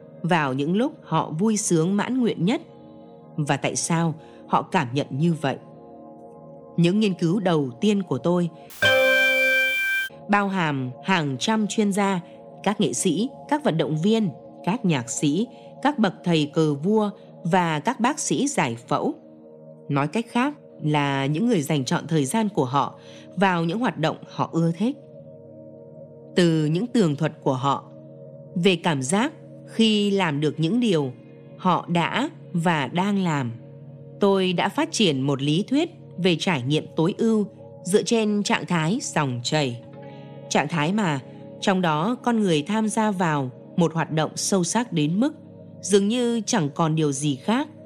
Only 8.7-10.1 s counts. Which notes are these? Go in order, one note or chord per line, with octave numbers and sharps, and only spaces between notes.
C4 D5 G6 D7 G7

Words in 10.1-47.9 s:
bao hàm hàng trăm chuyên gia, các nghệ sĩ, các vận động viên, các nhạc sĩ, các bậc thầy cờ vua và các bác sĩ giải phẫu. Nói cách khác là những người dành chọn thời gian của họ vào những hoạt động họ ưa thích. Từ những tường thuật của họ về cảm giác khi làm được những điều họ đã và đang làm, tôi đã phát triển một lý thuyết về trải nghiệm tối ưu dựa trên trạng thái dòng chảy. Trạng thái mà trong đó con người tham gia vào một hoạt động sâu sắc đến mức dường như chẳng còn điều gì khác